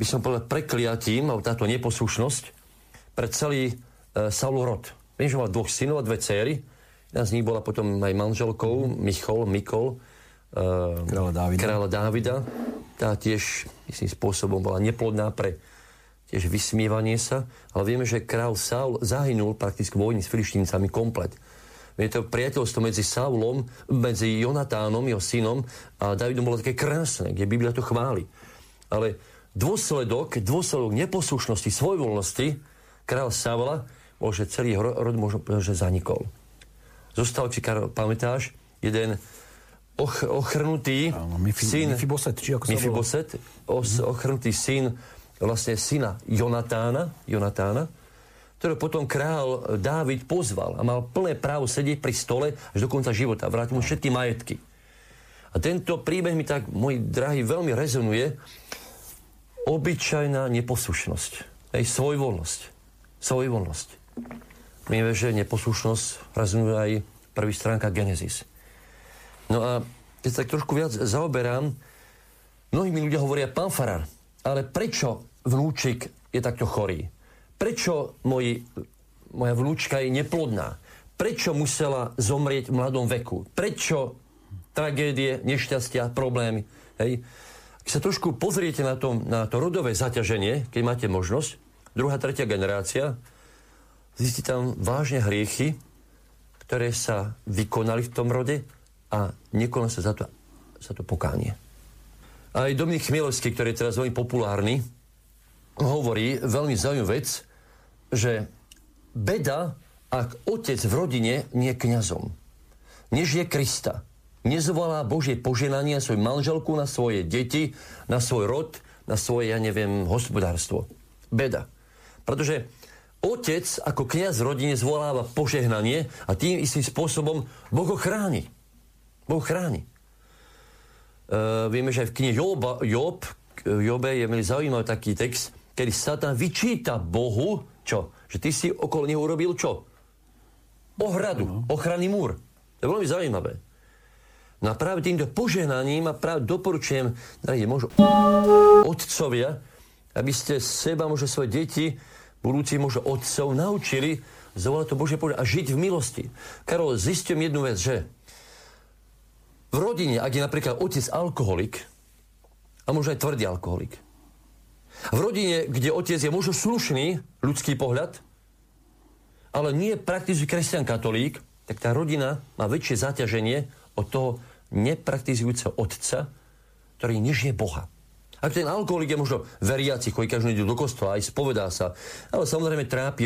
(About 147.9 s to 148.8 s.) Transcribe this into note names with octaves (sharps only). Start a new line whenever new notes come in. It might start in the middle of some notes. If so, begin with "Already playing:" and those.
G#3 D5
G#4